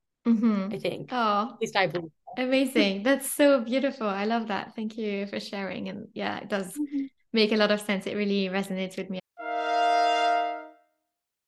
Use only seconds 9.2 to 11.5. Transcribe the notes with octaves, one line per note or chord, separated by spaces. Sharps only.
D#4 A#4 E5 F5